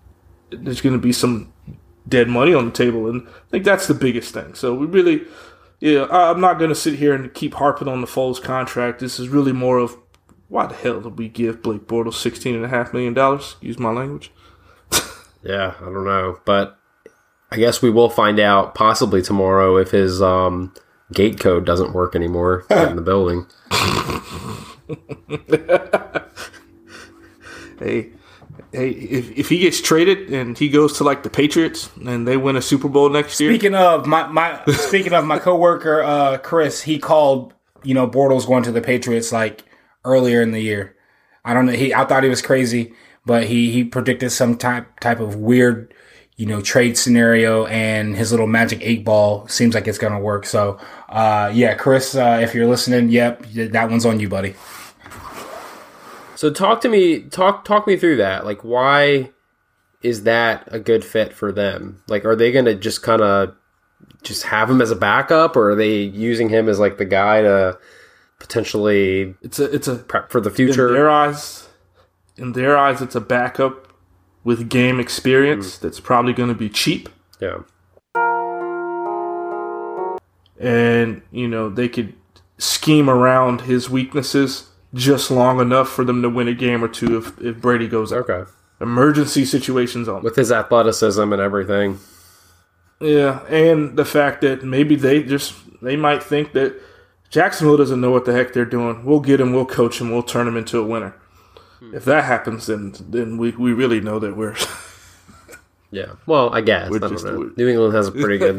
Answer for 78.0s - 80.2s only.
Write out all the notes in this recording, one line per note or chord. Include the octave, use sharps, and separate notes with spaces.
F3 A#4
F4
G#3
G#3
F#3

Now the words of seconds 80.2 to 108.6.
And you know, they could scheme around his weaknesses just long enough for them to win a game or two if, if Brady goes out. Okay. Emergency situations on with his athleticism and everything. Yeah, and the fact that maybe they just they might think that Jacksonville doesn't know what the heck they're doing. We'll get him, we'll coach him, we'll turn him into a winner. Hmm. If that happens, then then we, we really know that we're. yeah, well, I guess I don't know. New England has a pretty good.